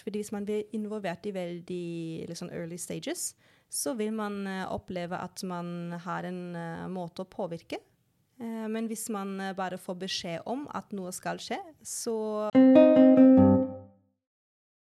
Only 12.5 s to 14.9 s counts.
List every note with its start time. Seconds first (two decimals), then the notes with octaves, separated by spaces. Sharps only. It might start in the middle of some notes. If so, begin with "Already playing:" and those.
12.55 C4
12.75 D#4
12.96 C4
13.17 C4
13.37 G2